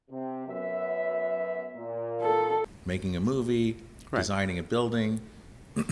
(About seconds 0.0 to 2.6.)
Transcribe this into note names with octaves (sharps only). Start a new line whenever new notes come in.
C3
F#2 B3 E5
A#2
A4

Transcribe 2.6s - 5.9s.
making a movie, Right. designing a building,